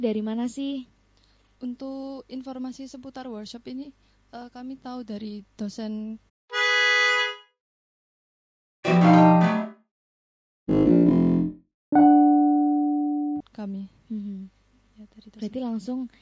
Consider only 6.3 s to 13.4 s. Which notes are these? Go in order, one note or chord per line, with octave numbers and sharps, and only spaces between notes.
G#4 B4
F3 G3 B3 E4 F#4 D5
B2 D3 D#4 F5
G4 D#5
F#3 A3 B3
G#1
A#1
F1
D4 F#5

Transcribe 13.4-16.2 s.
kami. Hmm. Ya, dosen Berarti langsung